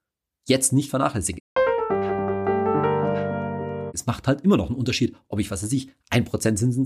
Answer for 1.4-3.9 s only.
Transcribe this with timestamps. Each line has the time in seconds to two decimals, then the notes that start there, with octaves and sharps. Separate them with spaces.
1.56 C5
1.67 A#4
1.78 A4
1.90 G2 G4
2.09 G4
2.18 G2
2.28 G4
2.47 A3 G4
2.66 A4
2.74 D3
2.84 A#4
3.03 G2
3.30 A#3
3.59 G3